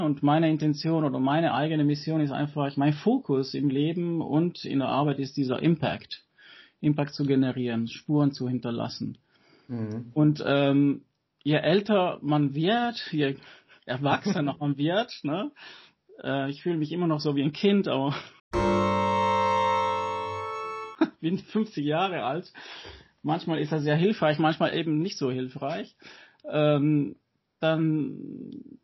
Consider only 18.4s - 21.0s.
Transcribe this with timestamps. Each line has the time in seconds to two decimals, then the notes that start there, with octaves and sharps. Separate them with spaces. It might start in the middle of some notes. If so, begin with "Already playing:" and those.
18.54 G2 A#2 A4 C5 A#5 C#6 E6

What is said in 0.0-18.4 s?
Und meine Intention oder meine eigene Mission ist einfach, mein Fokus im Leben und in der Arbeit ist dieser Impact. Impact zu generieren, Spuren zu hinterlassen. Mhm. Und ähm, je älter man wird, je erwachsener man wird, ne? Äh, ich fühle mich immer noch so wie ein Kind, aber